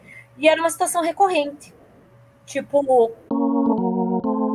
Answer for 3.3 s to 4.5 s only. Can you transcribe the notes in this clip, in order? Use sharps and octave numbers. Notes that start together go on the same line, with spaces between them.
A#3 C#4
A3
F#3 A#3
A3 C4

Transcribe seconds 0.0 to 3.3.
E era uma situação recorrente, tipo,